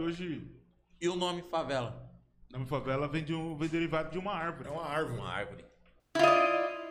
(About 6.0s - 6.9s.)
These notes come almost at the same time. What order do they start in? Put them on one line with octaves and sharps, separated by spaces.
E4 F4 D#5 D5